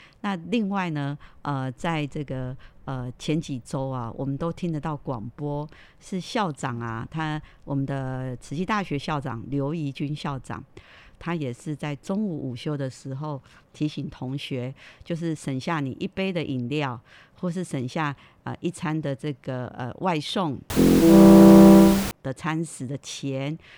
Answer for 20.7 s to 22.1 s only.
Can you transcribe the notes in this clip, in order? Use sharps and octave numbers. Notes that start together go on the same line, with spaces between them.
F1
E3 G3